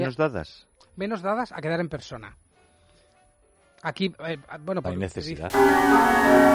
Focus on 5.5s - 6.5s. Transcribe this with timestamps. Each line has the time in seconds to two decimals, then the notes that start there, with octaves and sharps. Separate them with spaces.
5.53 C3 C#4 G4 B4
5.68 C#4 F#4
5.89 C#3 A#3 B3 A4
6.09 C#5 A#5
6.24 B2 F#3 F#4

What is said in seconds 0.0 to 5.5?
Menos dadas. Menos dadas a quedar en persona. Aquí, eh, bueno, por- necesidad.